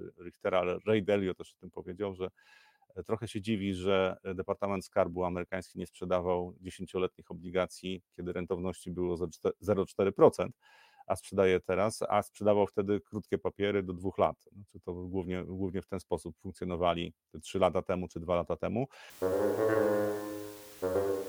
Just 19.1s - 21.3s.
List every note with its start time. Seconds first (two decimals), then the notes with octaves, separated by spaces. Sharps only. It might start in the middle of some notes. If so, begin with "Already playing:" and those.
19.22 F#2
19.32 G2
19.40 G#2
19.57 A2
19.68 A2
19.75 G#2
20.82 F#2
20.94 G2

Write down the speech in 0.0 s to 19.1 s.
Richtera, ale Ray Dalio też o tym powiedział, że trochę się dziwi, że Departament Skarbu amerykański nie sprzedawał dziesięcioletnich obligacji, kiedy rentowności było 0,4% a sprzedaje teraz, a sprzedawał wtedy krótkie papiery do dwóch lat. Znaczy to głównie, głównie w ten sposób funkcjonowali trzy lata temu czy dwa lata temu.